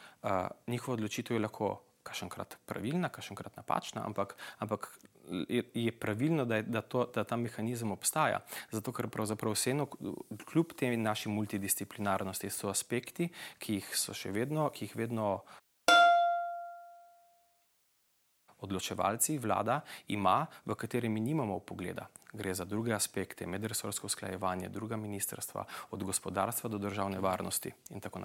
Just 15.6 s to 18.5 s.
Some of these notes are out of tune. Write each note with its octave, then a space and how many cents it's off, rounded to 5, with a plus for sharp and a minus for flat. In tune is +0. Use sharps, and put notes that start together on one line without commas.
F5 -15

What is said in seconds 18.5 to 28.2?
odločevalci, vlada ima, v kateri mi nimamo pogleda. Gre za druge aspekte, medresorsko usklajevanje, druga ministrstva, od gospodarstva do državne varnosti in tako